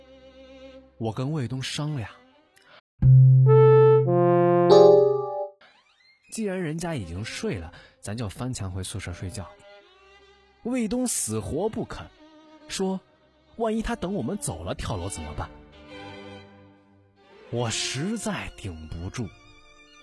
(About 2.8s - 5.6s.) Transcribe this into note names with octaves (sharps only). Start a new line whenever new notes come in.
C3
A4
F3
G4 G#4 D5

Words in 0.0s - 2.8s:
我跟卫东商量，